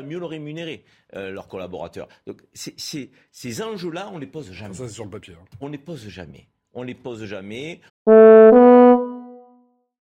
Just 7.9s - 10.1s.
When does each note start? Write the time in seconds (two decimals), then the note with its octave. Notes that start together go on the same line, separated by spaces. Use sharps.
8.08 A3
8.52 B3